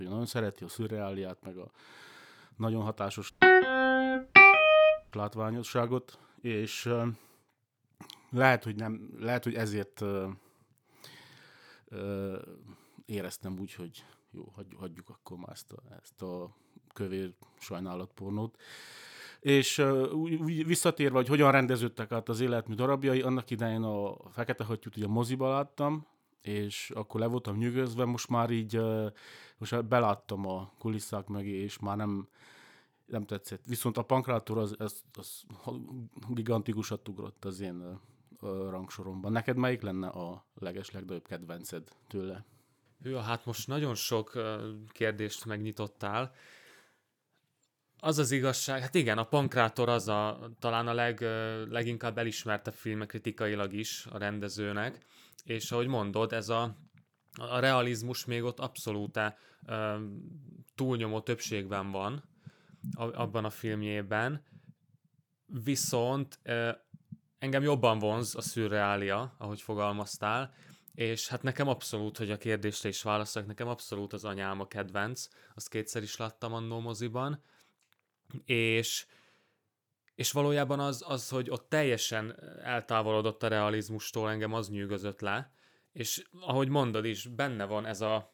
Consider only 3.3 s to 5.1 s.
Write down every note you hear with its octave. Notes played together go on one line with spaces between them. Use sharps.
F#4
C4
G4
D#5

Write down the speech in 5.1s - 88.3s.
látványosságot, és lehet, hogy nem, lehet, hogy ezért éreztem úgy, hogy jó, hagy, hagyjuk akkor már ezt a, ezt a kövér sajnálatpornót. És visszatérve, hogy hogyan rendeződtek át az életmű darabjai, annak idején a Fekete Hattyút ugye moziba láttam, és akkor le voltam nyűgözve, most már így, most beláttam a kulisszák mögé, és már nem, nem tetszett. Viszont a pankrátor az, az, az gigantikusat ugrott az én rangsoromban. Neked melyik lenne a leges legnagyobb kedvenced tőle? Ő, hát most nagyon sok kérdést megnyitottál. Az az igazság, hát igen, a Pankrátor az a, talán a leg, leginkább elismertebb filme kritikailag is a rendezőnek, és ahogy mondod, ez a, a realizmus még ott abszolút túlnyomó többségben van abban a filmjében, viszont engem jobban vonz a szürreália, ahogy fogalmaztál, és hát nekem abszolút, hogy a kérdésre is válaszolok, nekem abszolút az anyám a kedvenc, azt kétszer is láttam annó moziban, és, és valójában az, az, hogy ott teljesen eltávolodott a realizmustól, engem az nyűgözött le, és ahogy mondod is, benne van ez a